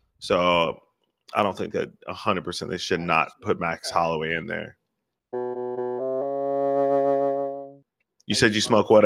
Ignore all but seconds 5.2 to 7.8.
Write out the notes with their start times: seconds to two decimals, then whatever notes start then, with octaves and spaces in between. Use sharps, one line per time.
5.33 B2
5.55 B2
5.77 B2
5.99 C3
6.22 C#3